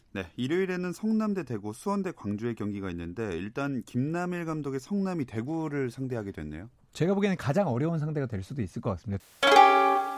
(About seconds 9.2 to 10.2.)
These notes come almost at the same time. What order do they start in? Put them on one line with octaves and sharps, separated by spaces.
C#4 E4 G#4 G4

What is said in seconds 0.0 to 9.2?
네, 일요일에는 성남대 대구, 수원대 광주의 경기가 있는데 일단 김남일 감독의 성남이 대구를 상대하게 됐네요. 제가 보기에는 가장 어려운 상대가 될 수도 있을 것 같습니다.